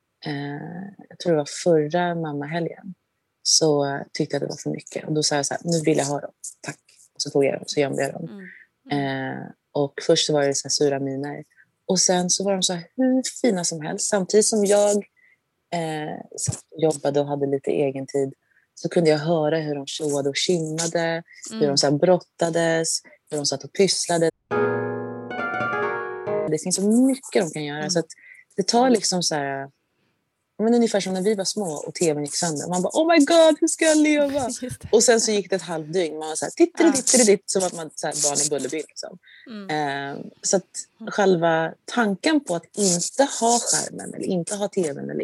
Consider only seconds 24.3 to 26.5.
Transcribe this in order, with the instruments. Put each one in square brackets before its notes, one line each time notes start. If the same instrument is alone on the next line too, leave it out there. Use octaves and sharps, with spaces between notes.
[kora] A#2 F#3 B3 F4 G#4
F#5
D5 F5
F#5
D5 F5
G#4
F#4 A#4
D#3 G#3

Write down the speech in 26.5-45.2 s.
Det finns så mycket de kan göra. Mm. Så det tar liksom så här, men ungefär som när vi var små och tvn gick sönder. Man bara oh my god, hur ska jag leva? Och sen så gick det ett halvdygn. Man var så här, titteri, som att man så här, barn i Bullerby. Liksom. Mm. Eh, så att själva tanken på att inte ha skärmen eller inte ha tvn eller